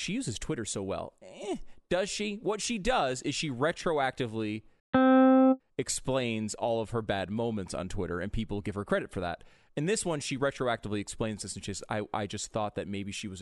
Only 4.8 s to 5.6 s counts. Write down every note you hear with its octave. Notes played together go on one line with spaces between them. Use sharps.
C4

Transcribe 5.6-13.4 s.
explains all of her bad moments on twitter and people give her credit for that in this one, she retroactively explains this and she's, I, I just thought that maybe she was